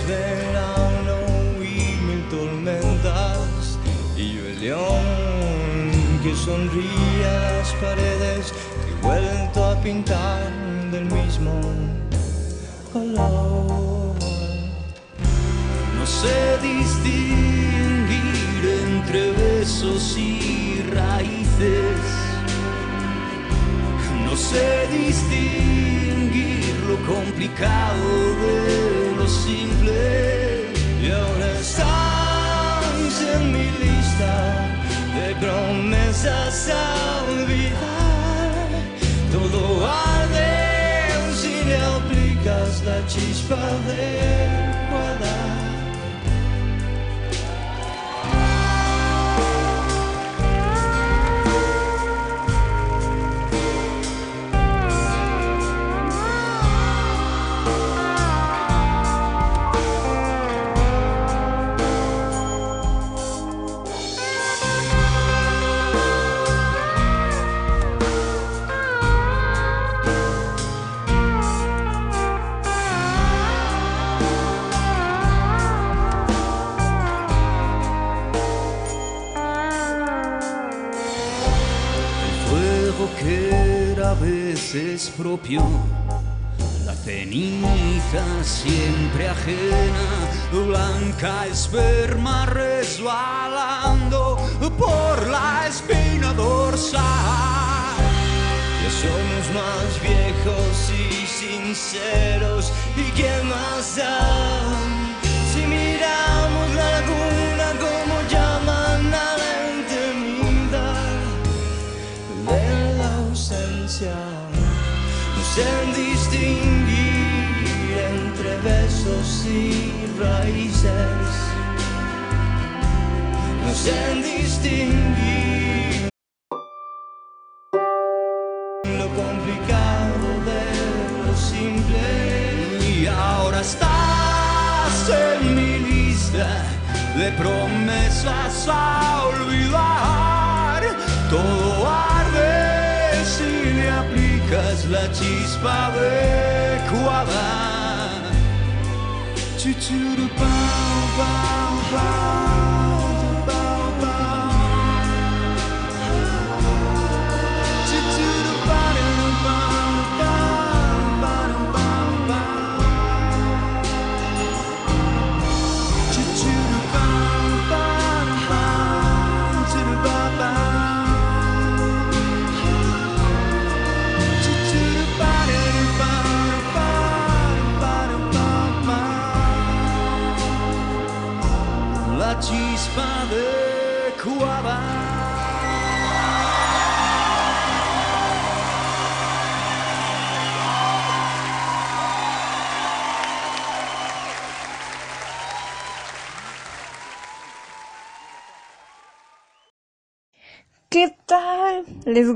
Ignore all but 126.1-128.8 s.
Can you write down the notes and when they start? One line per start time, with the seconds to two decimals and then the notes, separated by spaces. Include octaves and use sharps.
126.51 D6
127.73 G4 D5 G5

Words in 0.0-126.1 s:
verano y mil tormentas y yo el león que sonríe a las paredes que he vuelto a pintar del mismo color. No sé distinguir entre besos y raíces. Sé distinguir lo complicado de lo simple. Y ahora estás en mi lista de promesas a olvidar. Todo arde si le aplicas la chispa adecuada. que La ceniza siempre ajena, blanca esperma resbalando por la espina dorsal. Ya somos más viejos y sinceros, ¿y qué más da? Si miramos la laguna como llaman a la intimidad de la ausencia, sé distinguir entre besos y raíces, no sé distinguir